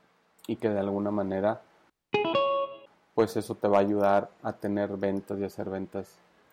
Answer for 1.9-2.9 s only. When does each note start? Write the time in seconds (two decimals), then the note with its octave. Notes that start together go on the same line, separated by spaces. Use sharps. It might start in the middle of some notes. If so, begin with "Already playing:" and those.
2.14 G#4
2.25 E4
2.35 C#5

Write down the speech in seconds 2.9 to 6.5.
pues eso te va a ayudar a tener ventas y hacer ventas